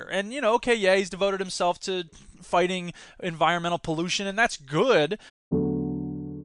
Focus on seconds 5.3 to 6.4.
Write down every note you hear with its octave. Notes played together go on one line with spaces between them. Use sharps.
E2 D3 F#3 A3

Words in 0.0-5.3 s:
And you know, okay, yeah, he's devoted himself to fighting environmental pollution, and that's good.